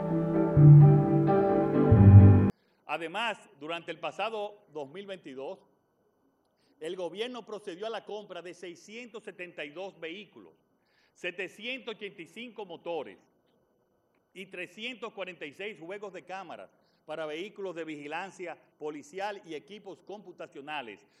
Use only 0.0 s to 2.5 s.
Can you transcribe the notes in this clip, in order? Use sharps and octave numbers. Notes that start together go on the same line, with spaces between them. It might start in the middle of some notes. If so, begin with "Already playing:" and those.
Already playing: E3 G3 E4 A4 D5
E3
G3 E4 A4 D5
A2 D3
G3 E4 G4 D5
A2
G3 E4 G4 D5
D2
D3 G3 B3
A2
D2 G2
D3 G3 B3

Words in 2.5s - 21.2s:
Además, durante el pasado 2022, el gobierno procedió a la compra de 672 vehículos, 785 motores y 346 juegos de cámaras para vehículos de vigilancia policial y equipos computacionales